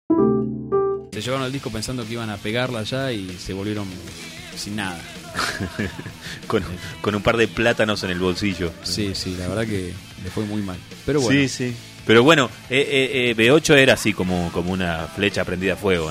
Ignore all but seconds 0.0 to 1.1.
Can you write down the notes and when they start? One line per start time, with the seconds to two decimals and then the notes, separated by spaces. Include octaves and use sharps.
0.10 E4
0.18 D2 C3 A3 G4
0.72 G4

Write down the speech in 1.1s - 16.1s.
Se llevaron el disco pensando que iban a pegarla allá y se volvieron sin nada. con, con un par de plátanos en el bolsillo. Sí, sí, la verdad que le fue muy mal. Pero bueno. Sí, sí. Pero bueno, eh, eh, eh, B8 era así como, como una flecha prendida a fuego,